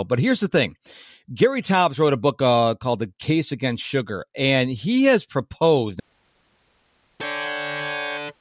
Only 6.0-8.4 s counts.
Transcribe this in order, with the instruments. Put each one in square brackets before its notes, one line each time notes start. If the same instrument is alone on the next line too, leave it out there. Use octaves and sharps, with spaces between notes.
[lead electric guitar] A4 D5 [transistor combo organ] C#5 G5 G#5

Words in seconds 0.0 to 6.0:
But here's the thing: Gary Taubes wrote a book uh, called "The Case Against Sugar," and he has proposed.